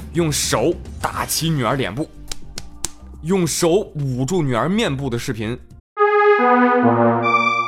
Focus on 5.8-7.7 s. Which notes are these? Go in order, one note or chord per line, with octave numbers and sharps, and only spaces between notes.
G#4
B3
A#2
D6